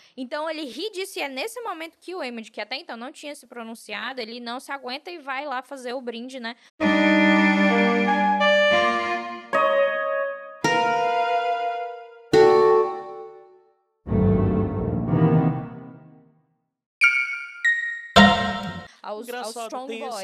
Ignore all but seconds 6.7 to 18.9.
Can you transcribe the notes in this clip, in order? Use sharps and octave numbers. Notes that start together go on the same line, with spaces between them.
G3 D4 D#4
A#3
G#5
D5
A#3 F4
C#5 D#5
A#4 B4 F5
F#4 A4 D5 G5
G#1 D2 G2 F#3 A3
A#1 D#2
C3 D#3 E3 A#3 B3
F6 C#7 D7
A#6
C5 F5 A#5 E6 A#6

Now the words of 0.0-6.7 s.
Então ele ri disso e é nesse momento que o Emmett, que até então não tinha se pronunciado, ele não se aguenta e vai lá fazer o brinde, né,